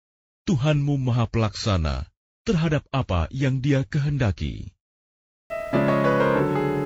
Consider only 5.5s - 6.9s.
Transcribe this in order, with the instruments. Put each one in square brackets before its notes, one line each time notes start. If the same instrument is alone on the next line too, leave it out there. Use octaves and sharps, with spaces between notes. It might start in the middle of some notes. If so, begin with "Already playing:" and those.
Already playing: [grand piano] D#5 E5
C#3 F3 G#3 D5 E5
C#5 D#5
B4 C#5
A#4 C5
D3 F#3 A4
G#4